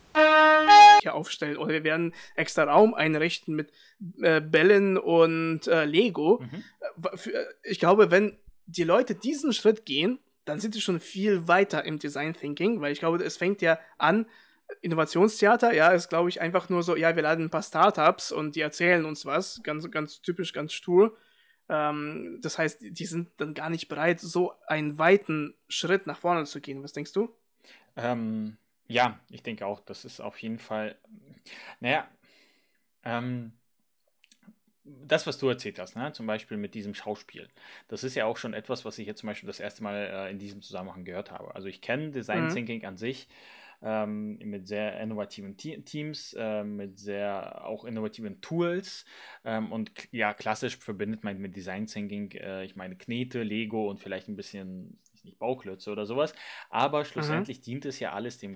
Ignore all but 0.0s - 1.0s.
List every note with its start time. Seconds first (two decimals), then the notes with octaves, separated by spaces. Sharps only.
0.16 D#4
0.67 G#4 G#5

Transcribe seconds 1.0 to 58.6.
hier aufstellen oder wir werden extra Raum einrichten mit äh, Bällen und äh, Lego. Mhm. Äh, ich glaube, wenn die Leute diesen Schritt gehen, dann sind sie schon viel weiter im Design Thinking, weil ich glaube, es fängt ja an, Innovationstheater, ja, ist glaube ich einfach nur so, ja, wir laden ein paar Startups und die erzählen uns was, ganz, ganz typisch, ganz stur. Ähm, das heißt, die sind dann gar nicht bereit, so einen weiten Schritt nach vorne zu gehen. Was denkst du? Ähm, ja, ich denke auch, das ist auf jeden Fall, naja, ähm, das, was du erzählt hast, ne? zum Beispiel mit diesem Schauspiel, das ist ja auch schon etwas, was ich jetzt zum Beispiel das erste Mal äh, in diesem Zusammenhang gehört habe. Also ich kenne Design mhm. Thinking an sich ähm, mit sehr innovativen Te Teams, äh, mit sehr auch innovativen Tools ähm, und ja, klassisch verbindet man mit Design Thinking, äh, ich meine Knete, Lego und vielleicht ein bisschen, nicht Bauklötze oder sowas, aber schlussendlich mhm. dient es ja alles dem